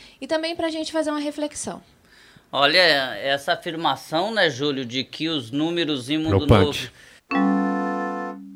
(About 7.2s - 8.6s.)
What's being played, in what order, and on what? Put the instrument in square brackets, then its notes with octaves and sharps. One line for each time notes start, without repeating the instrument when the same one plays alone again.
[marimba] G3 C#4 [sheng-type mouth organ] B3 F4 A4